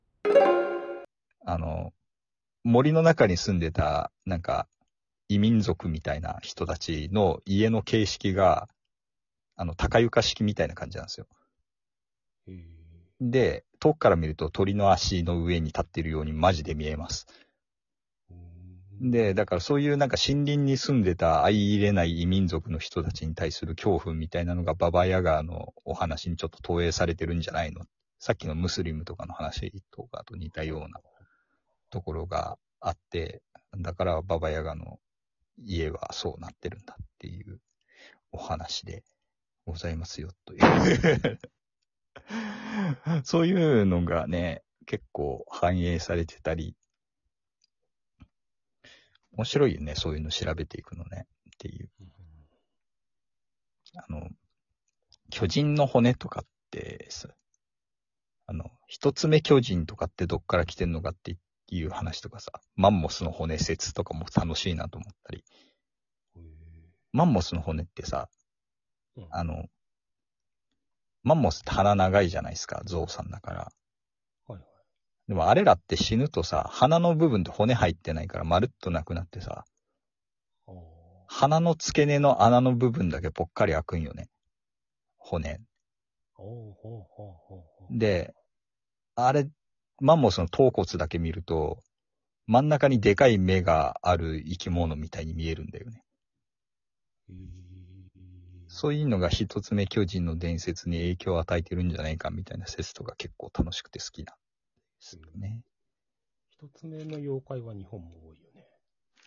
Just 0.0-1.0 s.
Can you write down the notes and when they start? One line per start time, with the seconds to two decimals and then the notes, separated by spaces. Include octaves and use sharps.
0.25 G#4
0.30 A4
0.35 C#5
0.40 G4
0.45 F4